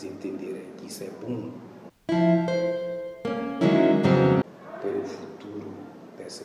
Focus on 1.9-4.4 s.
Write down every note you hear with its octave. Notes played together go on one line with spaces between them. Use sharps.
F3 E4
C5
A#3 C#4
D#3 F#3 G#3 A#3 C#4 E4
F2 G#2 C#3 F#3 B3 C4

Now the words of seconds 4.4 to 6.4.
para o futuro dessa